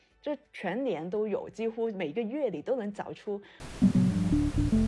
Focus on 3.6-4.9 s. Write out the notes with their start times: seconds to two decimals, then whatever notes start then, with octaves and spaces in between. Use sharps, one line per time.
3.82 A#2 F#3 G3 B3
3.94 A#2 C#3 F#3 B3
4.11 G2 F3
4.31 D1 D4
4.54 D1 A1 D4
4.72 F1 A3